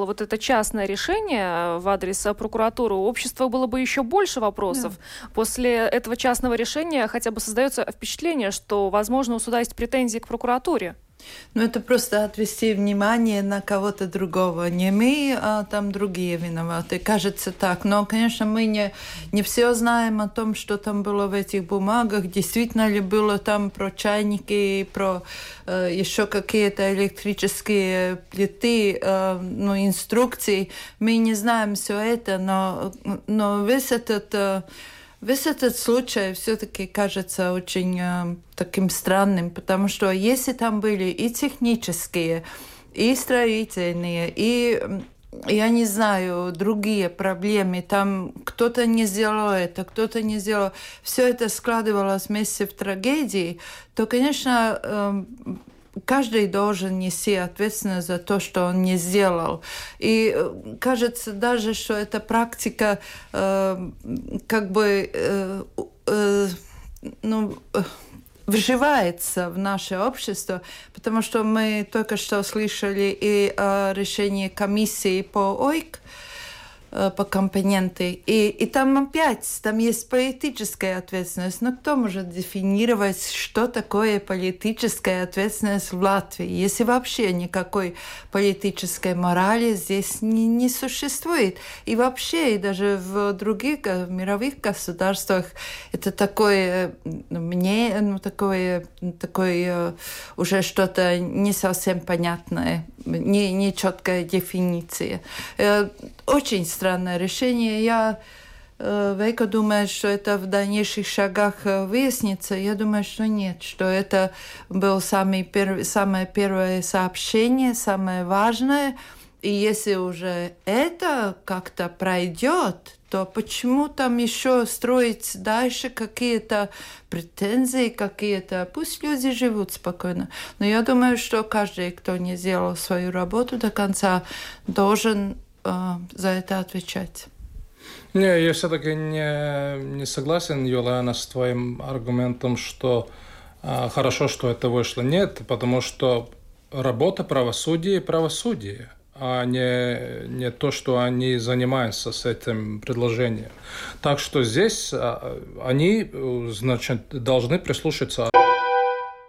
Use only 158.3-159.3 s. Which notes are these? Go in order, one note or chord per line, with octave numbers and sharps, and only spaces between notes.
B4 G5 B5